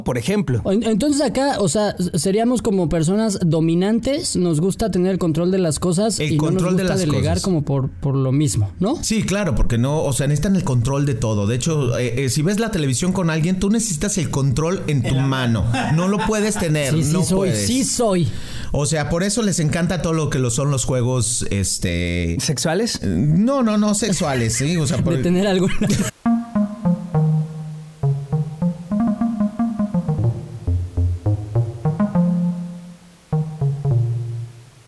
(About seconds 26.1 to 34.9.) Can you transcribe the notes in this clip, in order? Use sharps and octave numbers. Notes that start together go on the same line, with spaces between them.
A#3
G#3
F3
D#3
C#3
D#3
F3
G#3
A#3
G#3
A#3
G#3
A#3
G#3
F3
D#3
G#2
A#2
F2
F2
G#2
A#2
D#3
G#3
F3
D#3
C#3
C#3
A#2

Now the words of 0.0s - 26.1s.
Por ejemplo. Entonces acá, o sea, seríamos como personas dominantes, nos gusta tener el control de las cosas El y no nos de gusta las delegar cosas. como por, por lo mismo, ¿no? Sí, claro, porque no, o sea, necesitan el control de todo. De hecho, eh, eh, si ves la televisión con alguien, tú necesitas el control en tu mano. No lo puedes tener, Sí, sí no soy, puedes. sí soy. O sea, por eso les encanta todo lo que lo son los juegos, este, ¿Sexuales? no, no, no sexuales, sí, o sea, por De tener algo.